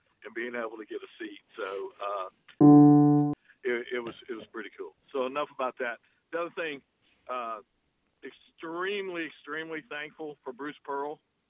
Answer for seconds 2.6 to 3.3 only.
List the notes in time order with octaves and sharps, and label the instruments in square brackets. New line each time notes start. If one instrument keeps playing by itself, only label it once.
[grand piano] D3